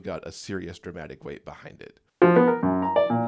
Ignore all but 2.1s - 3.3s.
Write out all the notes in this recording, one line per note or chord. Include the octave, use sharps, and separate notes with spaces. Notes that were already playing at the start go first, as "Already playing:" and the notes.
F3
B3
A#4
F#2
A#5
D5
A#2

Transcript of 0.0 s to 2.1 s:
got a serious dramatic weight behind it